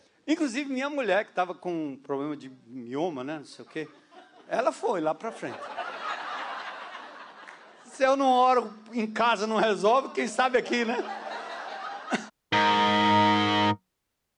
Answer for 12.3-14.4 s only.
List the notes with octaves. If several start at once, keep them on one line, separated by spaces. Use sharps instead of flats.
G#2 D#4 A#4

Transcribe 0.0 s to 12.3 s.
Inclusive, minha mulher, que estava com um problema de mioma, né? Não sei o quê, ela foi lá para frente. Se eu não oro em casa, não resolve, quem sabe aqui, né?